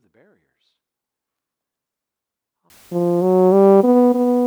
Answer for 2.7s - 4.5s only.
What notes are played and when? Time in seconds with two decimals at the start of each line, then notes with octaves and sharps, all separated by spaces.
2.92 F3
3.22 F#3
3.52 G3
3.84 B3
4.15 B3